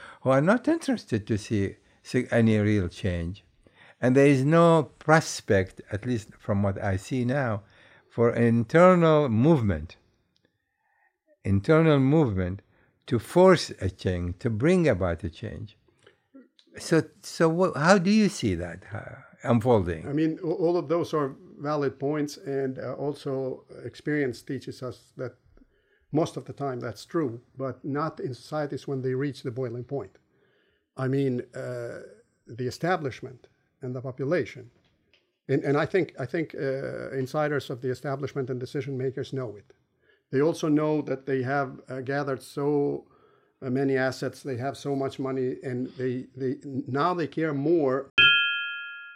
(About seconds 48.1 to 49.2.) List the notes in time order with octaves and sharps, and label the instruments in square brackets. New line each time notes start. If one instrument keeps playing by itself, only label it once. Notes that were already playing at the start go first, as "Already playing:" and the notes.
[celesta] F6 G#6 D#7 E7 G7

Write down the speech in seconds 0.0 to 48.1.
who are not interested to see, see any real change. And there is no prospect, at least from what I see now, for internal movement, internal movement to force a change, to bring about a change. So, so what, how do you see that uh, unfolding? I mean, all of those are valid points, and uh, also experience teaches us that most of the time that's true, but not in societies when they reach the boiling point. I mean, uh, the establishment and the population, and, and I think I think uh, insiders of the establishment and decision makers know it. They also know that they have uh, gathered so uh, many assets, they have so much money, and they, they now they care more